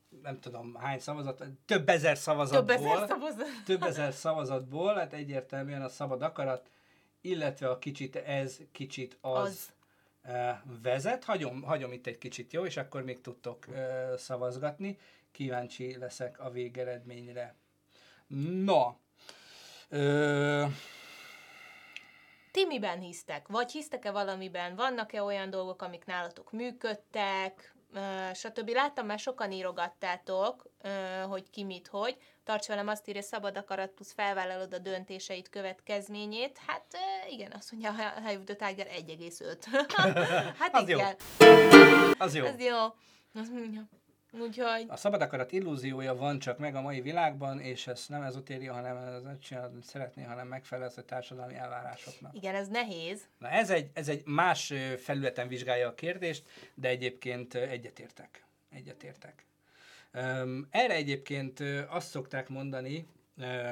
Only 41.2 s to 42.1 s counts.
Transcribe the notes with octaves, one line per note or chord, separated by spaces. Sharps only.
A2 G3 A#3 E4 A4
F3 A3 D4 G4 A#4